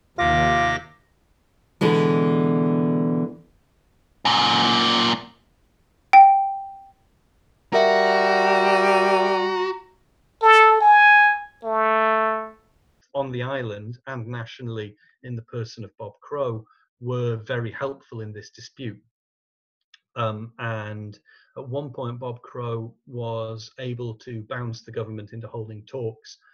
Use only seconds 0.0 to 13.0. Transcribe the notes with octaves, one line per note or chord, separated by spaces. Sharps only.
D#2 C3 D#3 F4 D6 A#6
B2 D3 E3 G#3
F#2 A#2
G5
G3 F#4 A#4 E5 A#5
A4
G#5
A3